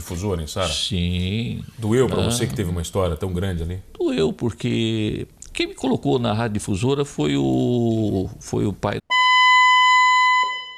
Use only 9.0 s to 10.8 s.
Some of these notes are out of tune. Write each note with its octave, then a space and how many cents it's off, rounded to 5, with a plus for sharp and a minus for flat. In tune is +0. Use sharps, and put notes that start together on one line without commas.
B5 +30